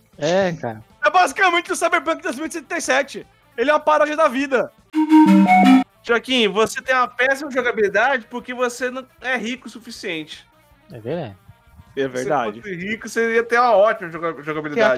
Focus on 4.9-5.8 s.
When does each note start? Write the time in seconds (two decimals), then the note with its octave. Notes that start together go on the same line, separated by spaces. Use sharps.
4.94 D#4
5.09 D#4
5.27 G3
5.47 F#5
5.64 C4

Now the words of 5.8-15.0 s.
Joaquim, você tem uma péssima jogabilidade porque você não é rico o suficiente. É verdade. É Se você fosse rico, você ia ter uma ótima joga- Porque a jogabilidade.